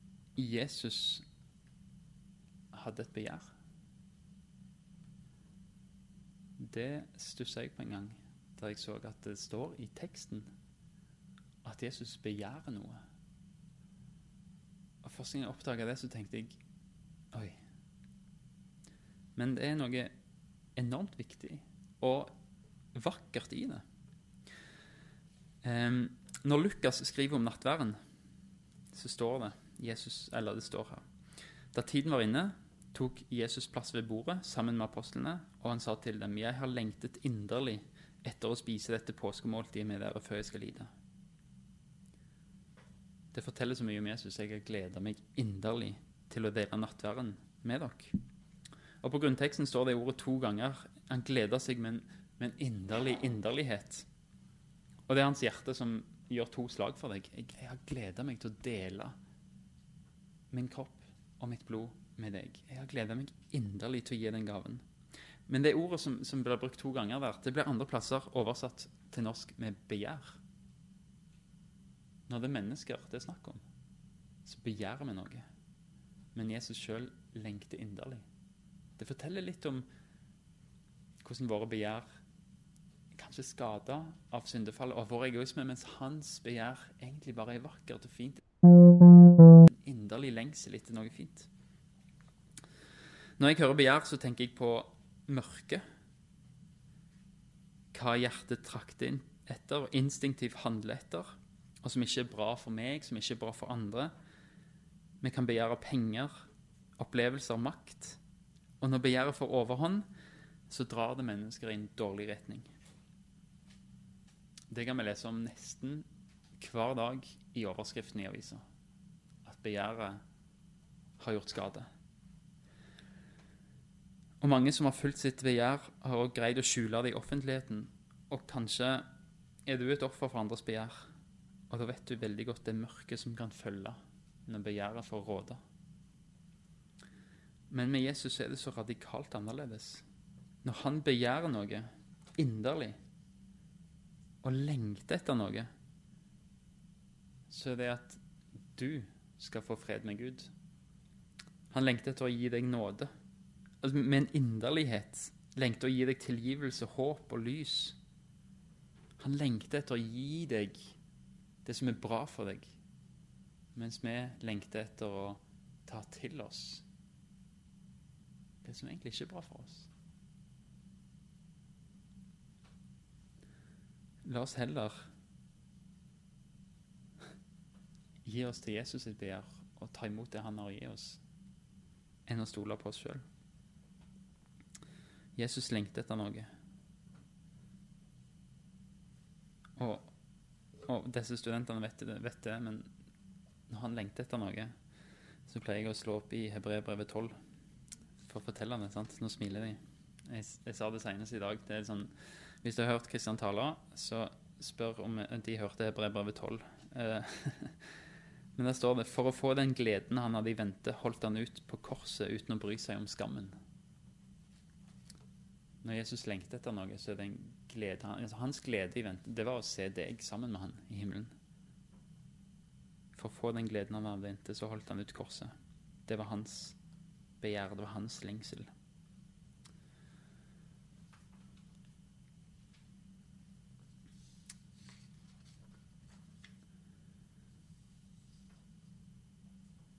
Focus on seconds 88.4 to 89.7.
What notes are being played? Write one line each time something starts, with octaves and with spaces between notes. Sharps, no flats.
F3
F3
E3